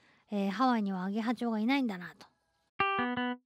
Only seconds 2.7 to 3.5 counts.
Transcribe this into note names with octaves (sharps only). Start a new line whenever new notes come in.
G4
B3
B3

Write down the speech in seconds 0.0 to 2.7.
えー、ハワイにはアゲハチョウがいないんだな、と